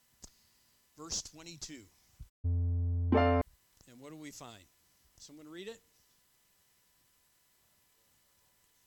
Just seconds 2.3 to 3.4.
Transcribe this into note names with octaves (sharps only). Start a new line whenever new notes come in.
F2
C4 A4 D5 F5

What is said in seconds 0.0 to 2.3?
Verse 22.